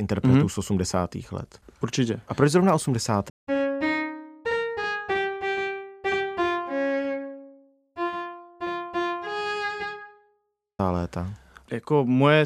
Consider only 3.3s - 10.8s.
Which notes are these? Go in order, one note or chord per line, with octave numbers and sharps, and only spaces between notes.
C#4
D#4
A#4
G#4
G4
G4
G4
F4
C#4
F4
F4
F4
G#4